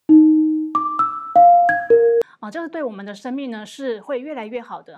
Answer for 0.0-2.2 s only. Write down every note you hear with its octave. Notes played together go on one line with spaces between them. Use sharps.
D#4
D6
E6
F5
G#6
A#4